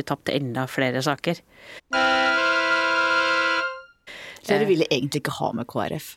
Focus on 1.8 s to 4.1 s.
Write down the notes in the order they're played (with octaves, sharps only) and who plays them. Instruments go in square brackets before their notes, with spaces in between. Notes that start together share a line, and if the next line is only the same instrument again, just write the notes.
[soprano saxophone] C4 [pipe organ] E4 B4 [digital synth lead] F6
[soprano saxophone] C5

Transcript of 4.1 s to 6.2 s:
Så dere ville egentlig ikke ha med KrF?